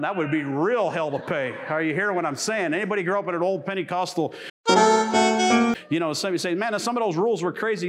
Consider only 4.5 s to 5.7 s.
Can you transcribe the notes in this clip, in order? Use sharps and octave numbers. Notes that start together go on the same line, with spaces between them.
F#3 A#4
A3 A4
A3 F#4
F#4
A#3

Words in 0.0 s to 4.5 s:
That would be real hell to pay. Are you hearing what I'm saying? Anybody grew up in an old Pentecostal,